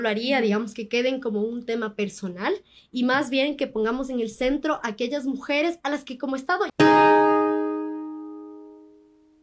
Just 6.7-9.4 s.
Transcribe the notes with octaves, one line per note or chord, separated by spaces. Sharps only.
D#4 G#4